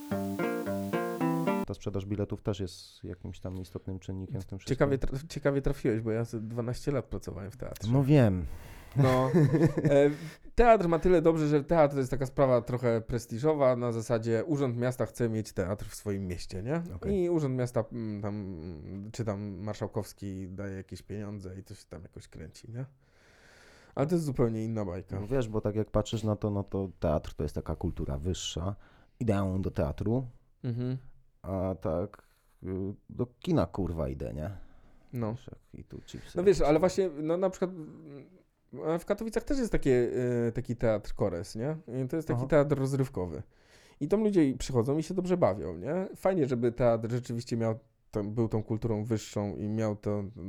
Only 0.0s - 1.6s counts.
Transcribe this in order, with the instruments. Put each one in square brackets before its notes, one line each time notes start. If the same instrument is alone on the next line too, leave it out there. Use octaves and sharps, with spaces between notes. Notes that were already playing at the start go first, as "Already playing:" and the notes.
Already playing: [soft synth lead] D4
[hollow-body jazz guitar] G2
F3 A#3
G2
F3 A#3
[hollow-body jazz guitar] E3 [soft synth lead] C4
[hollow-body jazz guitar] G3 D4 [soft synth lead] A#3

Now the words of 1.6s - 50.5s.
ta sprzedaż biletów też jest jakimś tam istotnym czynnikiem w tym wszystkim. Ciekawie, ciekawie trafiłeś, bo ja ze 12 lat pracowałem w teatrze. No wiem, No, e, teatr ma tyle dobrze, że teatr to jest taka sprawa trochę prestiżowa, na zasadzie Urząd Miasta chce mieć teatr w swoim mieście, nie? Okej. I Urząd Miasta mm, tam, mm, czy tam Marszałkowski daje jakieś pieniądze i to się tam jakoś kręci, nie? Ale to jest zupełnie inna bajka. no wiesz, bo tak jak patrzysz na to, no to teatr to jest taka kultura wyższa, idę do teatru, Mhm. a tak y, do kina kurwa idę, nie? No. I tu chipsy. No wiesz, ale właśnie, no na przykład mm, w Katowicach też jest takie, e, taki teatr Kores, nie? I to jest taki Aha. teatr rozrywkowy. I tam ludzie przychodzą i się dobrze bawią, nie? Fajnie, żeby teatr rzeczywiście miał, był tą kulturą wyższą i miał to,